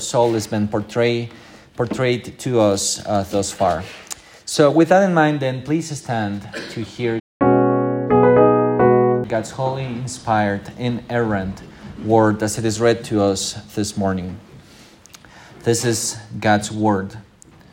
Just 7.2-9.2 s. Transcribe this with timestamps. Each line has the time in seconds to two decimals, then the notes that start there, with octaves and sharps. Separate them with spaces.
7.41 B2 G#3 B3 C#4 F#4
8.10 B2 F#3 B3 G#4
8.23 B4
8.36 D#4 G#4
8.79 B2 G#3 B3 F#4 B4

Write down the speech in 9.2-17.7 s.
God's holy inspired inerrant word as it is read to us this morning. This is God's word.